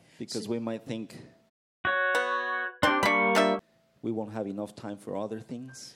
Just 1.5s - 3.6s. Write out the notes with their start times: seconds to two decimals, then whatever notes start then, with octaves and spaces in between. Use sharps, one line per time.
1.85 F#4 C#5
2.15 B3
2.83 C4 D4 G4 C6
3.03 G3 A#3 D4 B5 C#6
3.35 F3 D4 E5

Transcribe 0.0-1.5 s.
because we might think